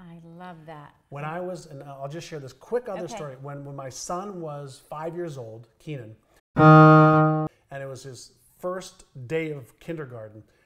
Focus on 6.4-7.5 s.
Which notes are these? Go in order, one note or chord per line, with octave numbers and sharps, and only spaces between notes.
D#3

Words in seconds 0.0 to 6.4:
I love that. When I was, and I'll just share this quick other Okay. story. When, when my son was five years old, Keenan,